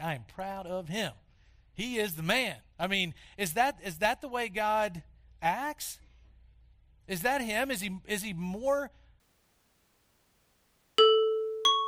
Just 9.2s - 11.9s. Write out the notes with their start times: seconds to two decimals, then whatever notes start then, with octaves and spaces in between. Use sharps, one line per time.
10.98 A4
11.65 C#6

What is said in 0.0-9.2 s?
I am proud of him. He is the man. I mean, is that is that the way God acts? Is that him? Is he is he more